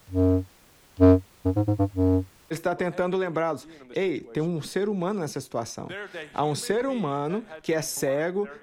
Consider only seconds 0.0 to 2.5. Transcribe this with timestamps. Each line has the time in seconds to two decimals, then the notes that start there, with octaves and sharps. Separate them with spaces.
0.10 F#2
1.00 F#2
1.45 F#2
1.56 G#2
1.67 G#2
1.79 G2
1.91 F#2